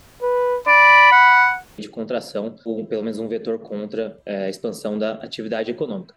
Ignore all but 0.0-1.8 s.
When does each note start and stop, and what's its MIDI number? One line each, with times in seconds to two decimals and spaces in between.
0.22 0.58 71
0.67 1.11 74
0.67 1.53 83
1.12 1.58 78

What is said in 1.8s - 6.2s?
de contração um, pelo menos um vetor contra é, a expansão da atividade econômica.